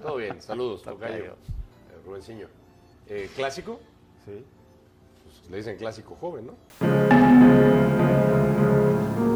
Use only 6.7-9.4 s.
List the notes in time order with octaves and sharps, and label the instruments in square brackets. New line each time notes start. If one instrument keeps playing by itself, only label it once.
[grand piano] C#3 F3 G#3
[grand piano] D2 [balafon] B3
[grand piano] C#3 F3 G#3
D2
C#3 F3 G#3
D2
C#3 F3 G#3
A2
F#3 A#3